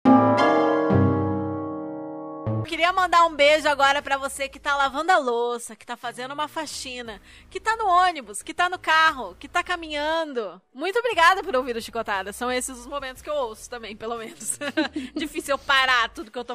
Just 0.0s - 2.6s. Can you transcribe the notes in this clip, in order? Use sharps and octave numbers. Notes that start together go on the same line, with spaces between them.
A2 E3 G3 A#3 C4
D#3 C#4 E5 F5 C6
G2 C3 G3
A2